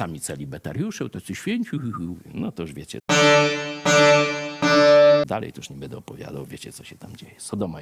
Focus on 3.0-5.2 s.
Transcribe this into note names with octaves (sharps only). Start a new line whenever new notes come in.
D3 D4
D3 D4
D3 D4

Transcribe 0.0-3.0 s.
sami celibetariusze, tacy święci, no to już wiecie,